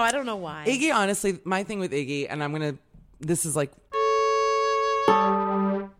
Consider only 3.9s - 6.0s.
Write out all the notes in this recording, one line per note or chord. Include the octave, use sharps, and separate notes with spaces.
A4 C#5
G3 A4 D#6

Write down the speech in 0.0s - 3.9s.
I don't know why. Iggy, honestly, my thing with Iggy, and I'm gonna. This is like